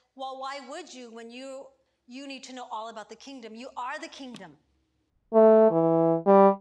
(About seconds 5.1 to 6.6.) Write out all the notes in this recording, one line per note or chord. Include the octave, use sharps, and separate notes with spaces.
A3
E3
G3